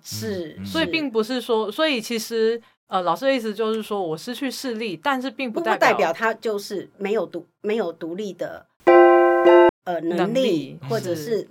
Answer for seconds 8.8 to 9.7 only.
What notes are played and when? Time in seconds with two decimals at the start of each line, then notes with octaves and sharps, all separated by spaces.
8.87 F4 C5 E5 G5
9.45 F4 C5 E5 A5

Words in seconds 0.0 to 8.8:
是，所以并不是说，所以其实呃，老师的意思就是说我失去视力，但是并不代表他就是没有独没有独立的